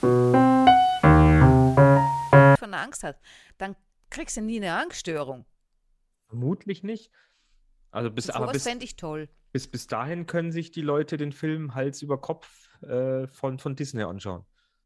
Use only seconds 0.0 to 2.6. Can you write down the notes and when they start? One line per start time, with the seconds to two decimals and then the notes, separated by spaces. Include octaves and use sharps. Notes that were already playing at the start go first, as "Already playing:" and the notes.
0.03 B2
0.34 C4
0.67 F#5
1.03 D#2
1.41 C3
1.77 C#3
1.96 A#5
2.33 C#3